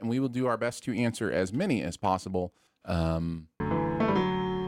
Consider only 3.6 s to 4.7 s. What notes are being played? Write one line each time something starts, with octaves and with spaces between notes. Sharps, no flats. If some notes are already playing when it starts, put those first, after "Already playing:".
Already playing: F#2 D3 A3
E3
A3
G3
F#3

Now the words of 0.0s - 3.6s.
and we will do our best to answer as many as possible um,